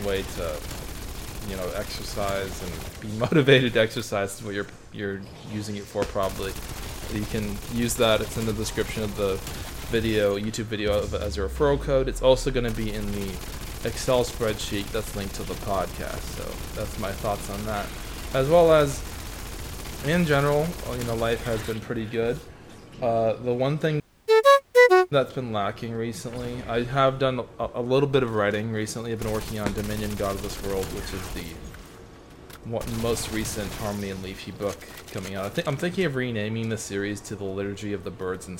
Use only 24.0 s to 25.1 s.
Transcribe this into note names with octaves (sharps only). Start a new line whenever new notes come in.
A4
C#5
B4
F#4